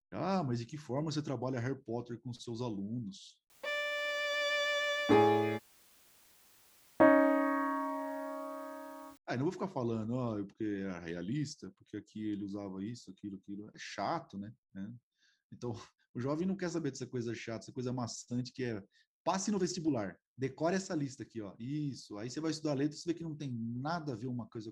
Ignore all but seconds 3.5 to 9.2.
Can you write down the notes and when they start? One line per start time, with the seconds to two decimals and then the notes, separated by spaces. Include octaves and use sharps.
3.64 D5
5.09 A2 G#4 G#5
7.00 C#4 D#4